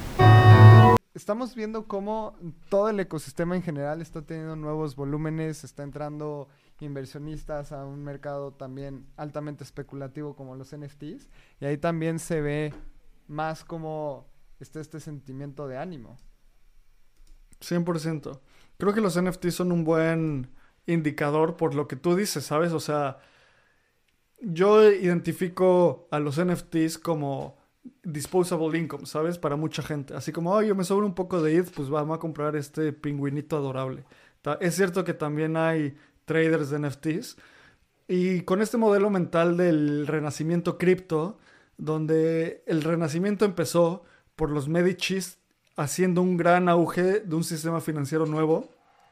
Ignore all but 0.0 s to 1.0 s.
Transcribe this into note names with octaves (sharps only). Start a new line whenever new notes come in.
A2 C#3 C4 F#4
G#2 G6
A2 A3 B3
A#2 A3
B5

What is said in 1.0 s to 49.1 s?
estamos viendo cómo todo el ecosistema en general está teniendo nuevos volúmenes, está entrando inversionistas a un mercado también altamente especulativo como los NFTs, y ahí también se ve más como está este sentimiento de ánimo. 100%. Creo que los NFTs son un buen indicador por lo que tú dices, ¿sabes? O sea, yo identifico a los NFTs como disposable income, ¿sabes? Para mucha gente. Así como, oye, me sobra un poco de ETH, pues vamos a comprar este pingüinito adorable. Es cierto que también hay traders de NFTs. Y con este modelo mental del renacimiento cripto, donde el renacimiento empezó por los Medicis haciendo un gran auge de un sistema financiero nuevo